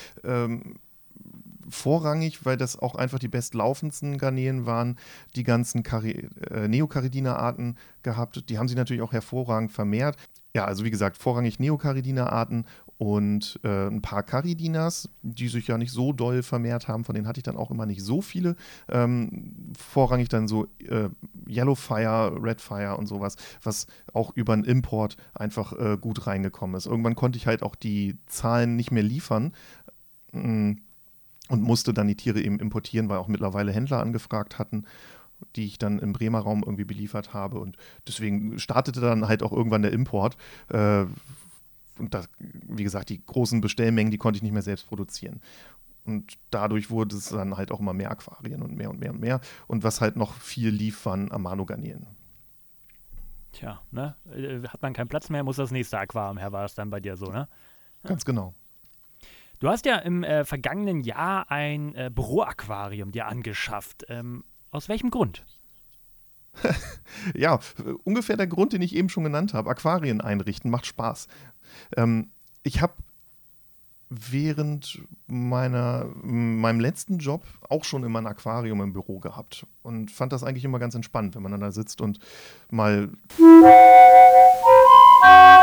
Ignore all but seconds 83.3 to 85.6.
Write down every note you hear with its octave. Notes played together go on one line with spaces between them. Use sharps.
E4
C5 F#5
C5 A#5 B5
B5 C6
F#5 C#6 G6